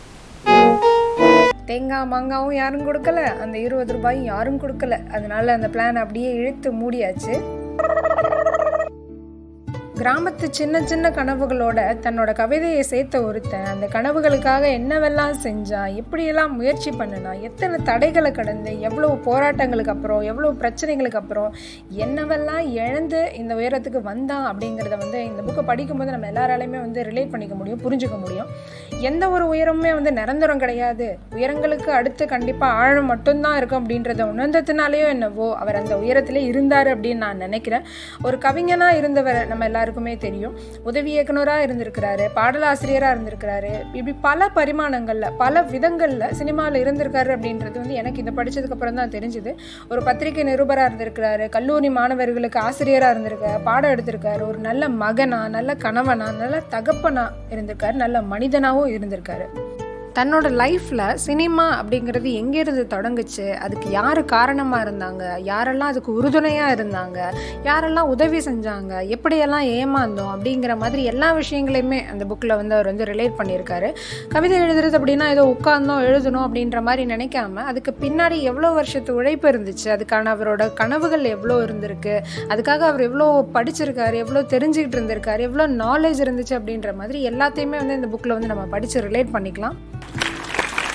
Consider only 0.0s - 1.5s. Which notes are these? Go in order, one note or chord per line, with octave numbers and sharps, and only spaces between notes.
B2 F#3 A#3 G#4
A#4
D#3 A#3 C#4 E4 B4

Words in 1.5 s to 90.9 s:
தேங்காய் மாங்காவும் யாரும் கொடுக்கல அந்த இருபது ரூபாயும் யாரும் கொடுக்கல. அதனால அந்த பிளான் அப்படியே இழுத்து மூடியாச்சு. கிராமத்து சின்ன சின்ன கனவுகளோட தன்னோட கவிதையை சேர்த்த ஒருத்தன் அந்த கனவுகளுக்காக என்னவெல்லாம் செஞ்சான் எப்படியெல்லாம் முயற்சி பண்ணினான் எத்தனை தடைகளை கடந்து எவ்வளோ போராட்டங்களுக்கு அப்புறம் எவ்வளோ பிரச்சனைகளுக்கு அப்புறம் என்னவெல்லாம் இழந்து இந்த உயரத்துக்கு வந்தான் அப்படிங்கிறத வந்து இந்த புக்கை படிக்கும்போது நம்ம எல்லாராலையுமே வந்து ரிலேட் பண்ணிக்க முடியும் புரிஞ்சுக்க முடியும். எந்த ஒரு உயரமுமே வந்து நிரந்தரம் கிடையாது. உயரங்களுக்கு அடுத்து கண்டிப்பாக ஆழம் மட்டும்தான் இருக்கும் அப்படின்றத உணர்ந்ததுனாலேயோ என்னவோ அவர் அந்த உயரத்திலே இருந்தார் அப்படின்னு நான் நினைக்கிறேன். ஒரு கவிஞனாக இருந்தவர் நம்ம எல்லாருக்கும் எல்லாருக்குமே தெரியும். உதவி இயக்குனராக இருந்திருக்கிறாரு பாடலாசிரியராக இருந்திருக்கிறாரு. இப்படி பல பரிமாணங்களில் பல விதங்களில் சினிமாவில் இருந்திருக்காரு அப்படின்றது வந்து எனக்கு இதை படித்ததுக்கப்புறம் தான் தெரிஞ்சுது. ஒரு பத்திரிகை நிருபராக இருந்திருக்கிறாரு கல்லூரி மாணவர்களுக்கு ஆசிரியராக இருந்திருக்காரு பாடம் எடுத்திருக்காரு. ஒரு நல்ல மகனா நல்ல கணவனா நல்ல தகப்பனா இருந்திருக்காரு நல்ல மனிதனாகவும் இருந்திருக்காரு. தன்னோட லைஃப்பில் சினிமா அப்படிங்கிறது எங்கேருந்து தொடங்குச்சு? அதுக்கு யார் காரணமாக இருந்தாங்க? யாரெல்லாம் அதுக்கு உறுதுணையாக இருந்தாங்க? யாரெல்லாம் உதவி செஞ்சாங்க? எப்படியெல்லாம் ஏமாந்தோம்? அப்படிங்கிற மாதிரி எல்லா விஷயங்களையுமே அந்த புக்கில் வந்து அவர் வந்து ரிலேட் பண்ணியிருக்காரு. கவிதை எழுதுறது அப்படின்னா ஏதோ உட்கார்ந்தோம் எழுதணும் அப்படின்ற மாதிரி நினைக்காம அதுக்கு பின்னாடி எவ்வளோ வருஷத்து உழைப்பு இருந்துச்சு? அதுக்கான அவரோட கனவுகள் எவ்வளோ இருந்திருக்கு? அதுக்காக அவர் எவ்வளோ படிச்சிருக்காரு? எவ்வளோ தெரிஞ்சுக்கிட்டு இருந்திருக்காரு? எவ்வளோ நாலேஜ் இருந்துச்சு அப்படின்ற மாதிரி எல்லாத்தையுமே வந்து இந்த புக்கில் வந்து நம்ம படித்து ரிலேட் பண்ணிக்கலாம்.